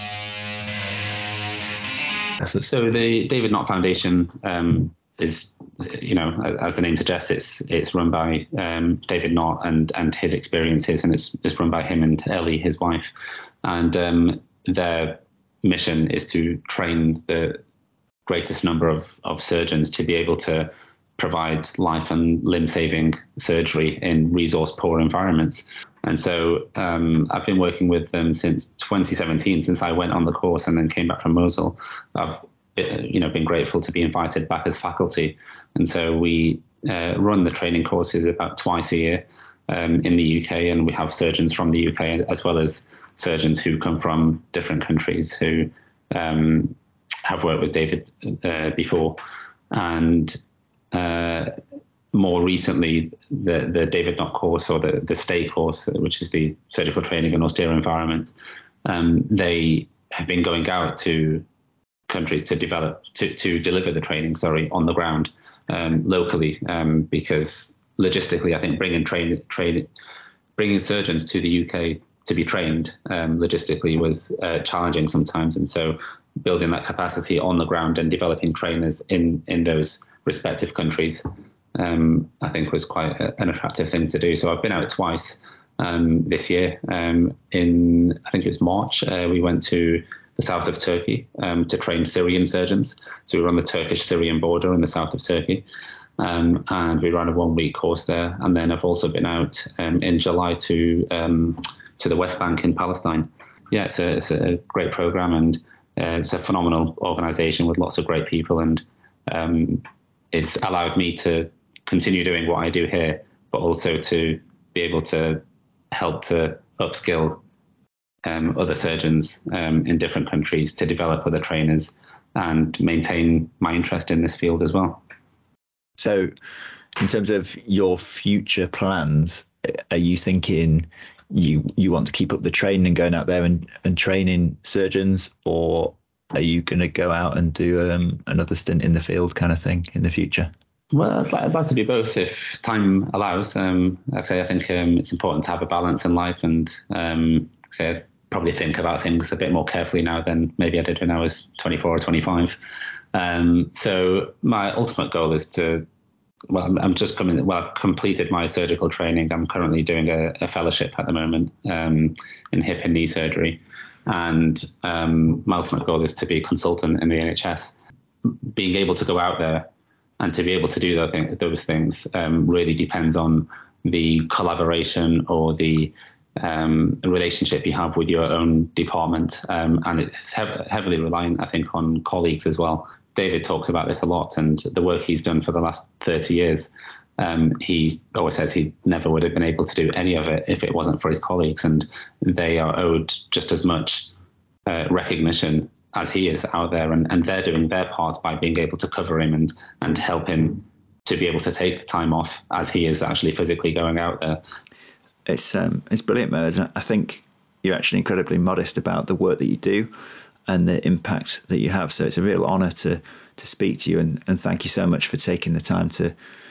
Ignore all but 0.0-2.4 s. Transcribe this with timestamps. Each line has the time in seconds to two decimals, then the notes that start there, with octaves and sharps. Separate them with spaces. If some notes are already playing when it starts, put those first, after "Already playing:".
Already playing: G#2
0.68 G#2
0.78 G2
0.90 G#2
1.61 G#2
1.85 C3
1.97 D3
2.09 G#3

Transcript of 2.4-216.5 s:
courses? So the David Nott Foundation um, is, you know, as the name suggests, it's it's run by um, David Nott and and his experiences, and it's it's run by him and Ellie, his wife, and um, their mission is to train the greatest number of of surgeons to be able to provide life and limb saving surgery in resource poor environments. And so um, I've been working with them since 2017, since I went on the course and then came back from Mosul. I've you know been grateful to be invited back as faculty, and so we uh, run the training courses about twice a year um, in the UK, and we have surgeons from the UK as well as surgeons who come from different countries who um, have worked with David uh, before, and uh, more recently, the, the David Nott course or the, the STAY course, which is the surgical training in austere environment, um, they have been going out to countries to develop to, to deliver the training. Sorry, on the ground um, locally, um, because logistically, I think bringing train train bringing surgeons to the UK to be trained um, logistically was uh, challenging sometimes, and so building that capacity on the ground and developing trainers in in those respective countries, um, I think was quite a, an attractive thing to do. So I've been out twice um, this year. Um, in I think it was March, uh, we went to the south of Turkey um, to train Syrian surgeons. So we were on the Turkish-Syrian border in the south of Turkey. Um, and we ran a one-week course there. And then I've also been out um, in July to um, to the West Bank in Palestine. Yeah, it's a, it's a great program, and uh, it's a phenomenal organisation with lots of great people, and um, it's allowed me to continue doing what I do here, but also to be able to help to upskill um, other surgeons um, in different countries to develop other trainers and maintain my interest in this field as well. So, in terms of your future plans, are you thinking you you want to keep up the training and going out there and, and training surgeons, or are you going to go out and do um, another stint in the field kind of thing in the future? Well, I'd like, I'd like to do both if time allows. Um, like I say, I think um, it's important to have a balance in life, and um, like say, I probably think about things a bit more carefully now than maybe I did when I was 24 or 25. Um, so my ultimate goal is to well, I'm, I'm, just coming. Well, I've completed my surgical training. I'm currently doing a, a fellowship at the moment um, in hip and knee surgery, and um, my ultimate goal is to be a consultant in the NHS. Being able to go out there and to be able to do those, things um, really depends on the collaboration or the um, relationship you have with your own department, um, and it's hev- heavily reliant, I think, on colleagues as well. David talks about this a lot, and the work he's done for the last 30 years. Um, he always says he never would have been able to do any of it if it wasn't for his colleagues, and they are owed just as much uh, recognition as he is out there, and, and they're doing their part by being able to cover him and and help him to be able to take the time off as he is actually physically going out there. It's um, it's brilliant, Mo. I think you're actually incredibly modest about the work that you do and the impact that you have. So it's a real honour to to speak to you and, and thank you so much for taking the time to